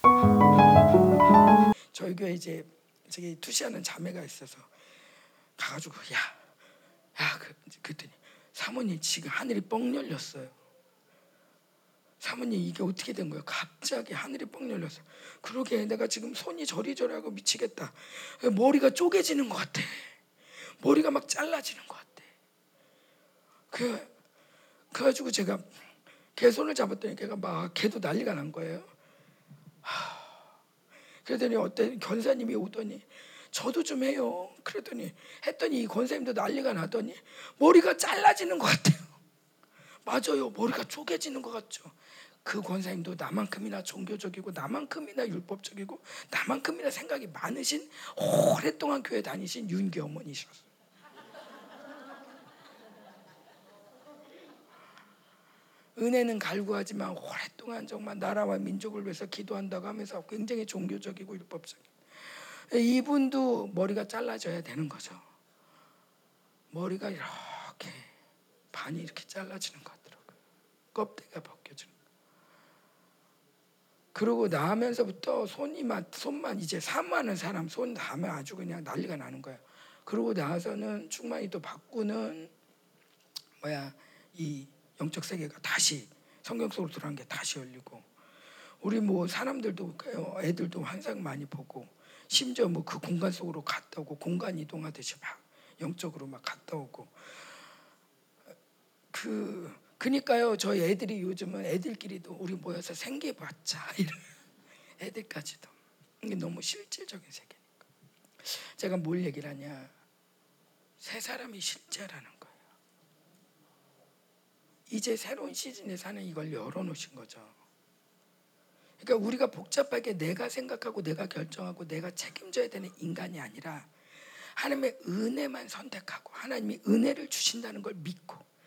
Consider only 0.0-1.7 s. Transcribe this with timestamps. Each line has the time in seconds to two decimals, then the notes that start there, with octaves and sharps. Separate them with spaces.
0.04 B3 C#6
0.23 G#2
0.40 D3 B5
0.58 G#3 G#5
0.75 G#2 E5
0.94 F#3
1.11 D4
1.20 B5
1.29 G#3 A5
1.47 A3 G#5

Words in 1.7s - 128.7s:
저희 교회 이제 저기 투시하는 자매가 있어서 가가지고 야, 야, 그, 그랬더니 사모님 지금 하늘이 뻥 열렸어요. 사모님 이게 어떻게 된 거예요? 갑자기 하늘이 뻥 열렸어. 그러게 내가 지금 손이 저리저리하고 미치겠다. 머리가 쪼개지는 것 같아. 머리가 막 잘라지는 것 같아. 그 그래가지고 제가 개 손을 잡았더니 걔가 막 걔도 난리가 난 거예요. 하, 그러더니 어떤 견사님이 오더니 저도 좀 해요. 그랬더니 했더니 이 권사님도 난리가 나더니 머리가 잘라지는 것 같아요. 맞아요. 머리가 쪼개지는 것 같죠. 그 권사님도 나만큼이나 종교적이고 나만큼이나 율법적이고 나만큼이나 생각이 많으신 오랫동안 교회 다니신 윤기 어머니셨어요. 은혜는 갈구하지만 오랫동안 정말 나라와 민족을 위해서 기도한다고 하면서 굉장히 종교적이고 율법적인 이분도 머리가 잘라져야 되는 거죠. 머리가 이렇게 반이 이렇게 잘라지는 것 같더라고요. 껍데기가 벗겨지는 거. 그러고 나면서부터 손이만 손만 이제 사모하는 사람 손 닿으면 아주 그냥 난리가 나는 거예요. 그러고 나서는 충만히 바꾸는 뭐야 이 영적 세계가 다시 성경 속으로 들어간 게 다시 열리고 우리 뭐 사람들도 애들도 환상 많이 보고 심지어 뭐 그 공간 속으로 갔다 오고 공간 이동하듯이 막 영적으로 막 갔다 오고. 그 그니까요 저희 애들이 요즘은 애들끼리도 우리 모여서 생계 봤자 이런 애들까지도. 이게 너무 실질적인 세계니까. 제가 뭘 얘기를 하냐. 세 사람이 실제라는 거예요. 이제 새로운 시즌에 사는 이걸 열어놓으신 거죠 그러니까 우리가 복잡하게 내가 생각하고 내가 결정하고 내가 책임져야 되는 인간이 아니라 하나님의 은혜만 선택하고 하나님이 은혜를 주신다는 걸 믿고